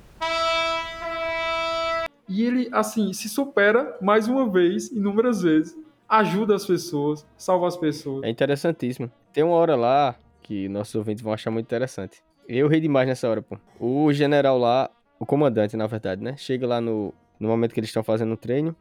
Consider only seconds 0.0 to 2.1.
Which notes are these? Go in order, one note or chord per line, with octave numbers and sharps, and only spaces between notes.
E4
E4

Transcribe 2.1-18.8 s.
e ele, assim, se supera mais uma vez, inúmeras vezes, ajuda as pessoas, salva as pessoas. É interessantíssimo. Tem uma hora lá que nossos ouvintes vão achar muito interessante. Eu ri demais nessa hora, pô. O general lá, o comandante, na verdade, né? Chega lá no, no momento que eles estão fazendo o treino.